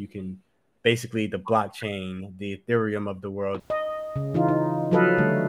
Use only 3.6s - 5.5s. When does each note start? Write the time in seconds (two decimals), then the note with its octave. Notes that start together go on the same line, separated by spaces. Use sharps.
3.70 D#5
4.16 C#3
4.34 E3 D#4 F4
4.48 D#4
4.91 F3 F#3 A4 B4 D#5 F5
5.18 D3 G3 A3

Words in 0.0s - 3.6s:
you can basically the blockchain, the Ethereum of the world,